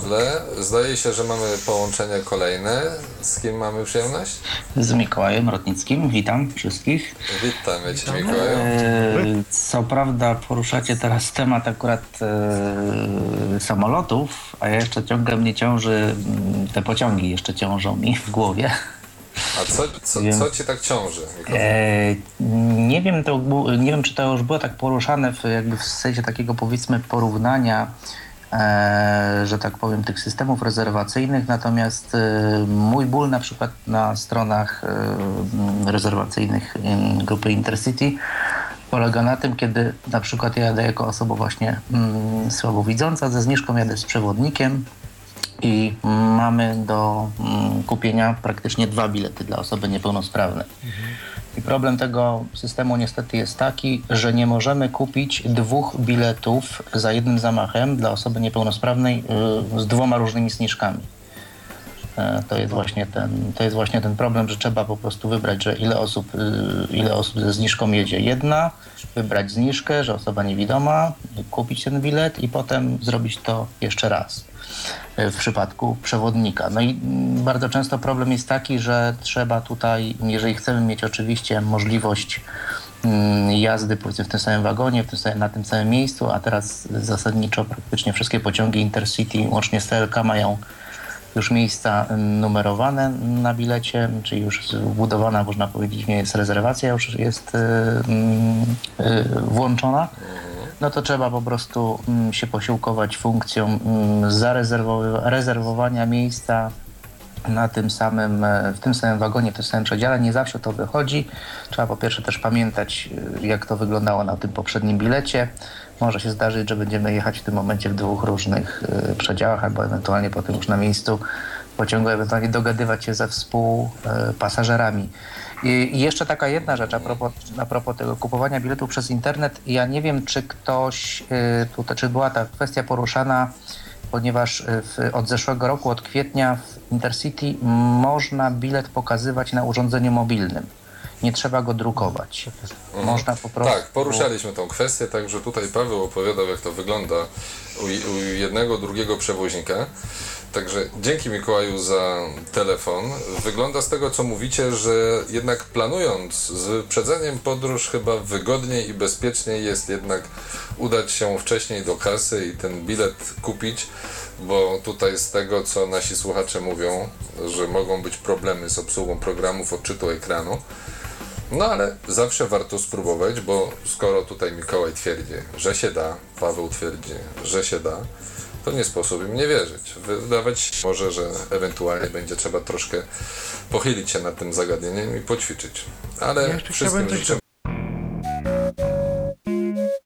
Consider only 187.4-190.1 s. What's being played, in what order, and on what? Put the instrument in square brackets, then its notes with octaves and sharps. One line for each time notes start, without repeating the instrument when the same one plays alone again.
[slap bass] E1 F2 A#2
[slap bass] D2 [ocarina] F#5
[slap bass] A#1 F2 [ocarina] C#5
[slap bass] G1 E2 [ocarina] C#5
[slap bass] G#3 [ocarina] F4
[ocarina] C#5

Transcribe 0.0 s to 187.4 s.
Pawle, zdaje się, że mamy połączenie kolejne. Z kim mamy przyjemność? Z Mikołajem Rotnickim. Witam wszystkich. Witamy Cię, Mikołaju. E, Co prawda poruszacie teraz temat akurat e, samolotów, a ja jeszcze ciągle mnie ciąży, mm, te pociągi jeszcze ciążą mi w głowie. A co, co, Wiem. co Ci tak ciąży? E, nie, wiem, to, nie wiem, czy to już było tak poruszane w, jakby w sensie takiego powiedzmy porównania, e, że tak powiem, tych systemów rezerwacyjnych, natomiast e, mój ból na przykład na stronach e, rezerwacyjnych em, grupy Intercity polega na tym, kiedy na przykład ja jadę jako osoba właśnie mm, słabowidząca, ze zniżką jadę z przewodnikiem, i mamy do mm, kupienia praktycznie dwa bilety dla osoby niepełnosprawnej. I problem tego systemu niestety jest taki, że nie możemy kupić dwóch biletów za jednym zamachem dla osoby niepełnosprawnej y, z dwoma różnymi zniżkami. E, To jest, właśnie ten, to jest właśnie ten problem, że trzeba po prostu wybrać, że ile osób, y, ile osób ze zniżką jedzie. Jedna, wybrać zniżkę, że osoba niewidoma, kupić ten bilet i potem zrobić to jeszcze raz w przypadku przewodnika. No i mm, bardzo często problem jest taki, że trzeba tutaj, jeżeli chcemy mieć oczywiście możliwość mm, jazdy powiedzmy w tym samym wagonie, w tym samym, na tym samym miejscu, a teraz zasadniczo praktycznie wszystkie pociągi Intercity łącznie z TLK mają już miejsca mm, numerowane na bilecie, czyli już wbudowana, można powiedzieć, nie jest rezerwacja, już jest y, mm, y, włączona, no to trzeba po prostu mm, się posiłkować funkcją mm, zarezerwowy- rezerwowania miejsca na tym samym, e, w tym samym wagonie, w tym samym przedziale. Nie zawsze to wychodzi. Trzeba po pierwsze też pamiętać, e, jak to wyglądało na tym poprzednim bilecie. Może się zdarzyć, że będziemy jechać w tym momencie w dwóch różnych e, przedziałach, albo ewentualnie potem już na miejscu pociągu, ewentualnie dogadywać się ze współpasażerami. I jeszcze taka jedna rzecz a propos, a propos tego kupowania biletów przez internet. Ja nie wiem, czy ktoś, e, tutaj, czy była ta kwestia poruszana ponieważ y, w, od zeszłego roku, od kwietnia w Intercity można bilet pokazywać na urządzeniu mobilnym. Nie trzeba go drukować. Można po prostu... Tak, poruszaliśmy tą kwestię, także tutaj Paweł opowiadał, jak to wygląda u, u jednego, drugiego przewoźnika. Także dzięki Mikołaju za telefon. Wygląda z tego, co mówicie, że jednak planując z wyprzedzeniem podróż, chyba wygodniej i bezpieczniej jest jednak udać się wcześniej do kasy i ten bilet kupić, bo tutaj z tego, co nasi słuchacze mówią, że mogą być problemy z obsługą programów odczytu ekranu. No ale zawsze warto spróbować, bo skoro tutaj Mikołaj twierdzi, że się da, Paweł twierdzi, że się da, to nie sposób im nie wierzyć. Wydawać się może, że ewentualnie będzie trzeba troszkę pochylić się nad tym zagadnieniem i poćwiczyć. Ale Ja jeszcze chciałbym coś życzymy.